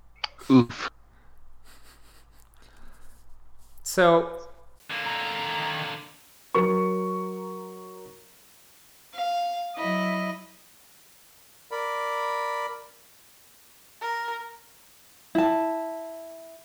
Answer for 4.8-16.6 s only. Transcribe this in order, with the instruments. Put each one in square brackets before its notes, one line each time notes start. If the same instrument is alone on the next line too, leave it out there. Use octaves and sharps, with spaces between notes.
[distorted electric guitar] D3 A#3
[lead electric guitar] D#3 A#5
[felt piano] F#3 A#4 C#6
[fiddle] F5
[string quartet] F#3 E4 [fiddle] D#5
[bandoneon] A#4 D5 B5
[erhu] A#4
[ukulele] E4 A5